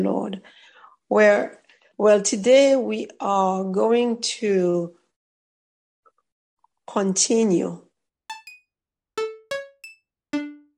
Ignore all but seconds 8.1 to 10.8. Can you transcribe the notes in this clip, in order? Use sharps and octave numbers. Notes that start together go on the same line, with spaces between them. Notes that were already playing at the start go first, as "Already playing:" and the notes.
A5
D#7
A4
C#5
E7
D4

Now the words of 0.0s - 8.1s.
Lord. Where, well, today we are going to continue